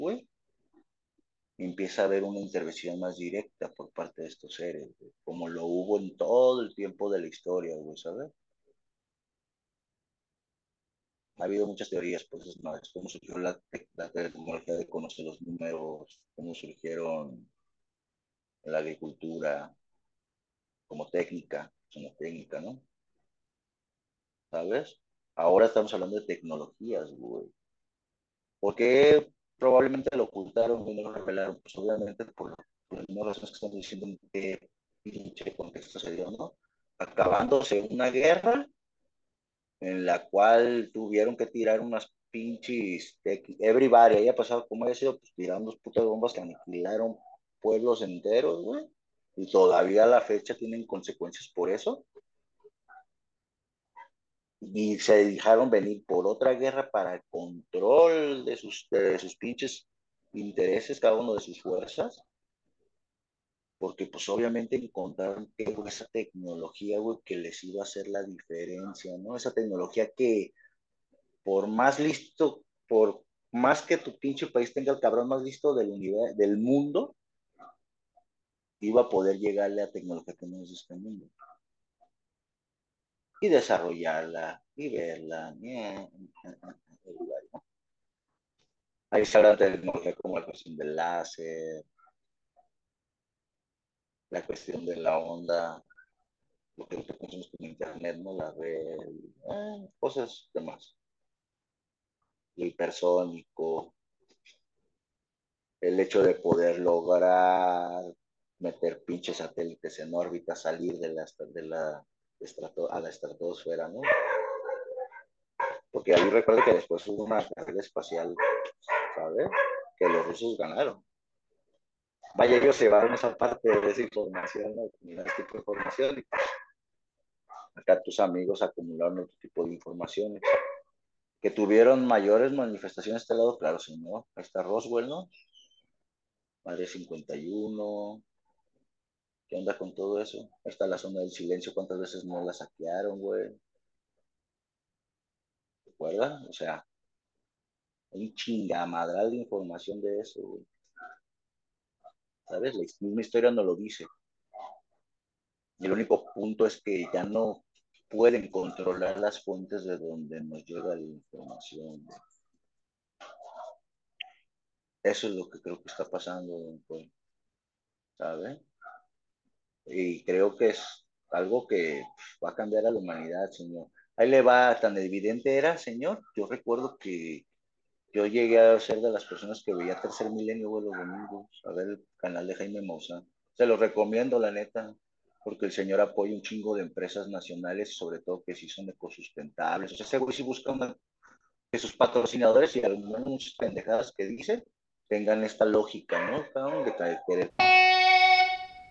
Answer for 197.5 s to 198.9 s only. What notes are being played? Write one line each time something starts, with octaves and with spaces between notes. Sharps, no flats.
F#4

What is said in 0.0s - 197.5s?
güey, empieza a haber una intervención más directa por parte de estos seres, como lo hubo en todo el tiempo de la historia, güey, ¿sabes? Ha habido muchas teorías, pues es cómo surgió la, tecnología de conocer los números, cómo surgieron la agricultura como técnica, como técnica, ¿no? ¿Sabes? Ahora estamos hablando de tecnologías, güey. ¿Por qué probablemente lo ocultaron y no lo revelaron? Pues obviamente por, las mismas razones que estamos diciendo en qué pinche contexto se dio, ¿no? Acabándose una guerra en la cual tuvieron que tirar unas pinches, everybody haya pasado como haya sido, pues tiraron dos putas bombas que aniquilaron pueblos enteros, güey, y todavía a la fecha tienen consecuencias por eso. Y se dejaron venir por otra guerra para el control de sus, de sus pinches intereses, cada uno de sus fuerzas porque pues obviamente encontraron que esa tecnología, güey, que les iba a hacer la diferencia, ¿no? Esa tecnología que por más listo, por más que tu pinche país tenga el cabrón más listo del universo, del mundo, iba a poder llegarle a tecnología que no es este mundo. Y desarrollarla, y verla. Ahí sale tecnología como la cuestión del láser, la cuestión de la onda, lo que nosotros conocemos como internet, ¿no? La red, eh, cosas demás. Lo hipersónico, el hecho de poder lograr meter pinches satélites en órbita, salir de la, de la a la estratosfera, ¿no? Porque ahí recuerdo que después hubo una carrera espacial, ¿sabes? Que los rusos ganaron vaya, ellos se llevaron esa parte de esa información, ¿no? tipo de información. Pues, acá tus amigos acumularon otro tipo de informaciones. Que tuvieron mayores manifestaciones de este lado, claro, sí, ¿no? Ahí está Roswell, ¿no? Madre 51. ¿Qué onda con todo eso? Ahí está la zona del silencio, ¿cuántas veces no la saquearon, güey? ¿Recuerda? O sea, hay un chingamadral de información de eso, güey. ¿Sabes? La misma historia no lo dice. El único punto es que ya no pueden controlar las fuentes de donde nos llega la información. Eso es lo que creo que está pasando, ¿sabes? Y creo que es algo que va a cambiar a la humanidad, Señor. Ahí le va, tan evidente era, Señor. Yo recuerdo que yo llegué a ser de las personas que veía Tercer Milenio los domingos, a ver el canal de Jaime Moza. Se lo recomiendo, la neta. porque el señor apoya un chingo de empresas nacionales, sobre todo que sí son ecosustentables. O sea, ese güey sí busca que sus patrocinadores y algunas pendejadas que dice tengan esta lógica, ¿no? De querer